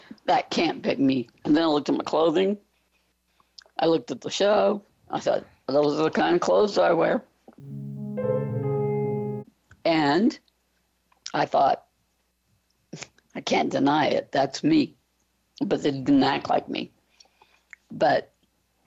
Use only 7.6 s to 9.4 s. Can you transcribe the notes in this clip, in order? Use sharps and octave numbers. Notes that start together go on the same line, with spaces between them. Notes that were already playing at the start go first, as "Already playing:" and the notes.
Already playing: C#3
G#3
G#3
C5
C#3 A4
C#3
G#4
G#3
C3